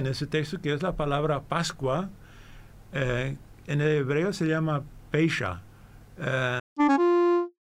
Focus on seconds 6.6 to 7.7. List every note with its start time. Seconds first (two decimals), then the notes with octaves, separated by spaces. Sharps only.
6.79 D4
6.89 C#4
6.98 F4